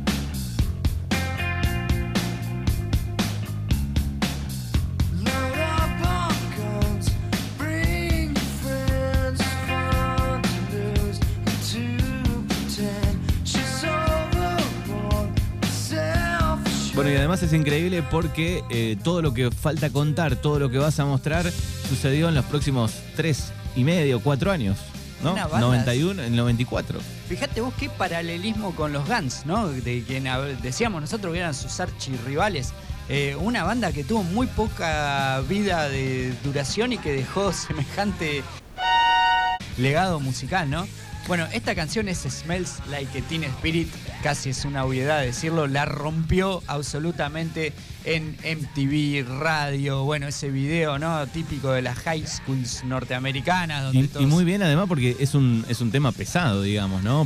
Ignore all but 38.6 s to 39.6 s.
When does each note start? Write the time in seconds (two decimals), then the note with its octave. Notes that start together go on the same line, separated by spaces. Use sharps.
38.78 F#5 A#5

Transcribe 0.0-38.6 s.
Es increíble porque eh, todo lo que falta contar, todo lo que vas a mostrar, sucedió en los próximos tres y medio, cuatro años. ¿no? 91, el 94. Fíjate vos qué paralelismo con los Guns, ¿no? De quien decíamos nosotros que eran sus archirrivales. Eh, una banda que tuvo muy poca vida de duración y que dejó semejante